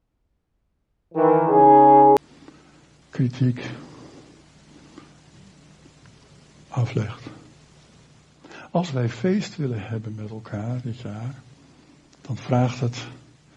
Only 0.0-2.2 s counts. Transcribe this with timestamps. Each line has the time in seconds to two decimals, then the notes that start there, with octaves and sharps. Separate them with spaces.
1.14 D#3 E3
1.49 C#3 D#4 G#4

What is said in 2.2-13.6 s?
kritiek aflegt. Als wij feest willen hebben met elkaar dit jaar, dan vraagt het